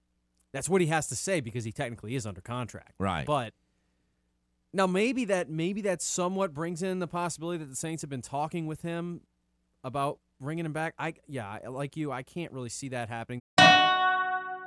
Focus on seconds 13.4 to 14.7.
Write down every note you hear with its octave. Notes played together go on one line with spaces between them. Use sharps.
F#4